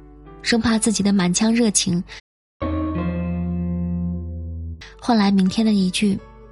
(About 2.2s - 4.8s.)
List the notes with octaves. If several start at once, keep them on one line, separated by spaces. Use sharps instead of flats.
E2 C4 D#4 C#5
F3 C5